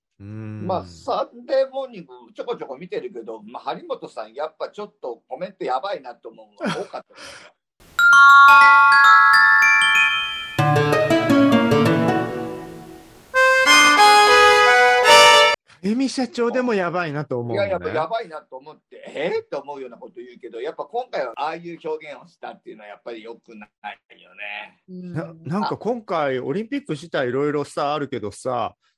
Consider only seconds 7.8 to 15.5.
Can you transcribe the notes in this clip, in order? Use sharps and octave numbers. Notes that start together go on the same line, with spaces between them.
F6
C#6
F6
A5
B6
G#6
E6
A6
D7
G7
D#7
D3
D3
D#5
E4
C#4
A#3
D3
E3
F#4
C5
D4 C6 D#6
G#4 G#5
B4
F#5
A4 D5 A#5